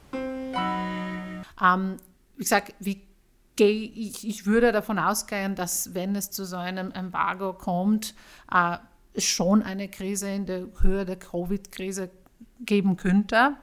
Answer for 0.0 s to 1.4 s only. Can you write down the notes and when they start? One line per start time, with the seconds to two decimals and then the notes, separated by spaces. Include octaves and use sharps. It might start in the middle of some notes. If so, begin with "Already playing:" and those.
0.13 C4
0.53 F#3 D#4 F#5 B5 E6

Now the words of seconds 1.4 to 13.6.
Ähm, wie gesagt, wie ich, ich würde davon ausgehen, dass wenn es zu so einem Embargo kommt, äh, schon eine Krise in der Höhe der Covid-Krise geben könnte.